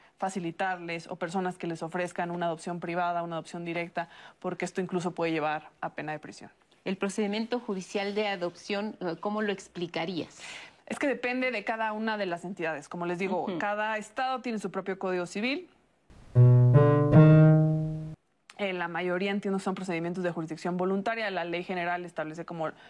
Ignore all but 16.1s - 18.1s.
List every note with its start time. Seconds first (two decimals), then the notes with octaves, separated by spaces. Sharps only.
16.36 B2
16.74 D3
17.12 D#3